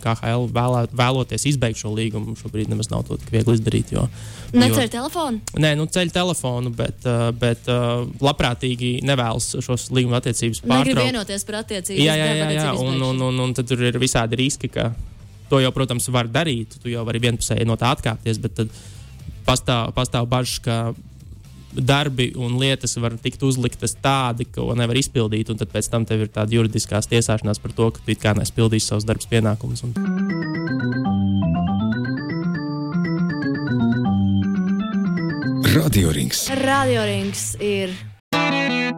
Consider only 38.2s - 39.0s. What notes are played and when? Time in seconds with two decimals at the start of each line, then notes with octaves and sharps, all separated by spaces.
38.33 E3 D4
38.51 C#4
38.69 B3